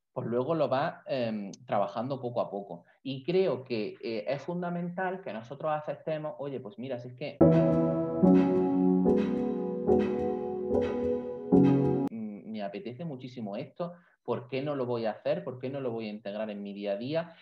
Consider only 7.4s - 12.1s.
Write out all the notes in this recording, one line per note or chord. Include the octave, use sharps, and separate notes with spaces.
E3 B3 E4 C#5
F#3 C#4 F#4
G#3 B3 F#4
G#3 B3 F#4 B4
B3 G#4 B4
C#3 F#3 B3 F#4